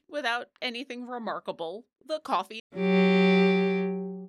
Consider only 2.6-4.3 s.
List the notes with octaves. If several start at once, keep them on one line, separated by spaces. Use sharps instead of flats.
F#3 G4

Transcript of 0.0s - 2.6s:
without anything remarkable. The coffee